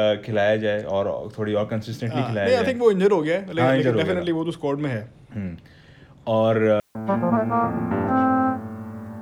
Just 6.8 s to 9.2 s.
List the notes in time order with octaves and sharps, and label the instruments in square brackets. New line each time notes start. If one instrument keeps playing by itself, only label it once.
[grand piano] A2
[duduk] G3
[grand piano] A#2
[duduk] F3
[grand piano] A2 [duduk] A#3
[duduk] A3
[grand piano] A2 [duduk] A#3
[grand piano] F2
F2
G2
[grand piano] A2 [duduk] C4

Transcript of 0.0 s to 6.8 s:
खिलाया जाए और थोड़ी और कंसिस्टेंटली हाँ, खिलाया नहीं आई जाए। थिंक वो इंजर हो गया है हाँ, लेकिन injured हो डेफिनेटली वो तो स्क्वाड में है। हम्म। और